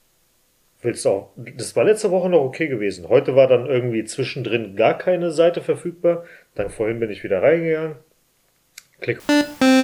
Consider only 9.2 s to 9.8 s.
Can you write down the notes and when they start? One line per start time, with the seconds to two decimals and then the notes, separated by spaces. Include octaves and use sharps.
9.29 D4
9.62 C4